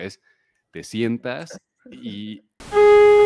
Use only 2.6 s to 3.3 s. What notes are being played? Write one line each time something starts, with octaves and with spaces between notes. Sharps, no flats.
G#4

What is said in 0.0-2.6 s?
es te sientas y